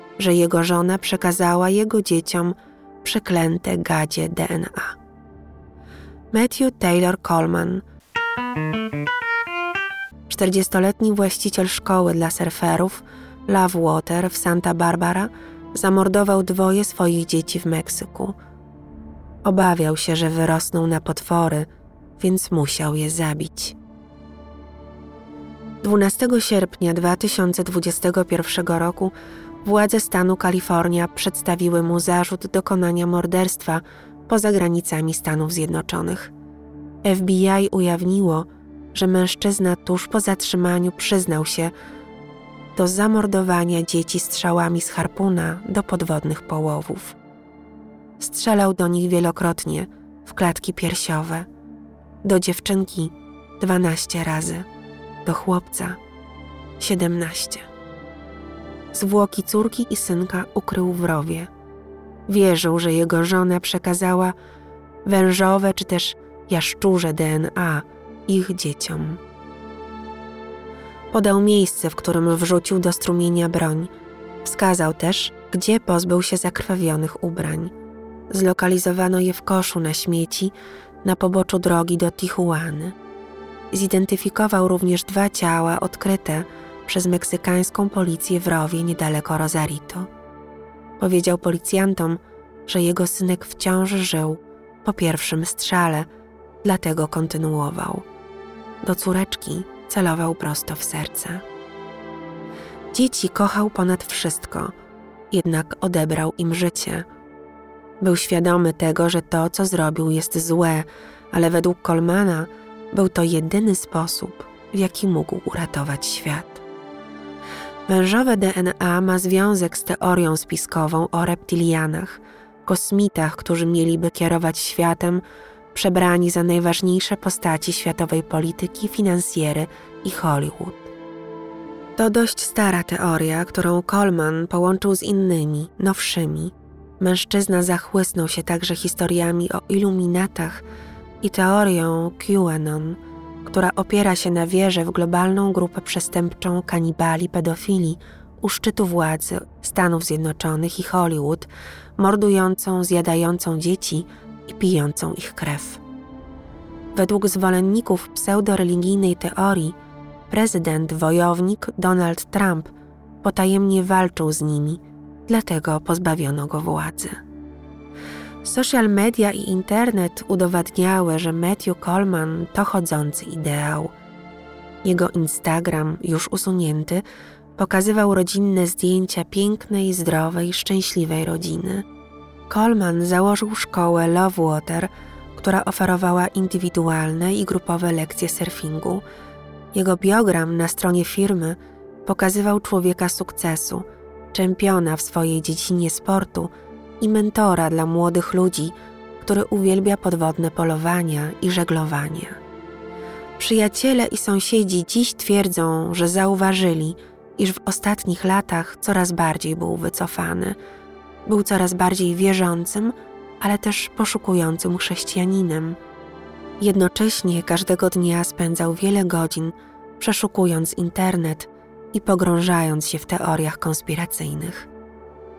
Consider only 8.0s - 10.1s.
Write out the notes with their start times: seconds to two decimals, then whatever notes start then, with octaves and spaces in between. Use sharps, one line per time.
8.16 A#4
8.37 B3
8.56 D#3
8.73 A3
8.93 D3
9.07 B4
9.22 A#4
9.47 F4
9.75 G4
9.90 G5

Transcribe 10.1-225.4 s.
40-letni właściciel szkoły dla surferów Love Water w Santa Barbara zamordował dwoje swoich dzieci w Meksyku. Obawiał się, że wyrosną na potwory, więc musiał je zabić. 12 sierpnia 2021 roku władze stanu Kalifornia przedstawiły mu zarzut dokonania morderstwa poza granicami Stanów Zjednoczonych. FBI ujawniło, że mężczyzna tuż po zatrzymaniu przyznał się do zamordowania dzieci strzałami z harpuna do podwodnych połowów. Strzelał do nich wielokrotnie w klatki piersiowe, do dziewczynki 12 razy, do chłopca 17. Zwłoki córki i synka ukrył w rowie. Wierzył, że jego żona przekazała wężowe czy też jaszczurze DNA ich dzieciom. Podał miejsce, w którym wrzucił do strumienia broń. Wskazał też, gdzie pozbył się zakrwawionych ubrań. Zlokalizowano je w koszu na śmieci na poboczu drogi do Tijuany. Zidentyfikował również dwa ciała odkryte przez meksykańską policję w rowie niedaleko Rosarito. Powiedział policjantom, że jego synek wciąż żył po pierwszym strzale, dlatego kontynuował do córeczki celował prosto w serce. Dzieci kochał ponad wszystko, jednak odebrał im życie. Był świadomy tego, że to, co zrobił, jest złe, ale według Kolmana był to jedyny sposób, w jaki mógł uratować świat. Wężowe DNA ma związek z teorią spiskową o reptilianach, kosmitach, którzy mieliby kierować światem przebrani za najważniejsze postaci światowej polityki, finansjery i Hollywood. To dość stara teoria, którą Coleman połączył z innymi, nowszymi. Mężczyzna zachłysnął się także historiami o iluminatach i teorią QAnon, która opiera się na wierze w globalną grupę przestępczą kanibali pedofili u szczytu władzy Stanów Zjednoczonych i Hollywood, mordującą, zjadającą dzieci i pijącą ich krew. Według zwolenników pseudoreligijnej teorii, prezydent wojownik Donald Trump potajemnie walczył z nimi, dlatego pozbawiono go władzy. Social media i internet udowadniały, że Matthew Coleman to chodzący ideał. Jego Instagram, już usunięty, pokazywał rodzinne zdjęcia pięknej, zdrowej, szczęśliwej rodziny. Coleman założył szkołę Love Water, która oferowała indywidualne i grupowe lekcje surfingu. Jego biogram na stronie firmy pokazywał człowieka sukcesu, czempiona w swojej dziedzinie sportu i mentora dla młodych ludzi, który uwielbia podwodne polowania i żeglowanie. Przyjaciele i sąsiedzi dziś twierdzą, że zauważyli, iż w ostatnich latach coraz bardziej był wycofany. Był coraz bardziej wierzącym, ale też poszukującym chrześcijaninem. Jednocześnie każdego dnia spędzał wiele godzin przeszukując internet i pogrążając się w teoriach konspiracyjnych.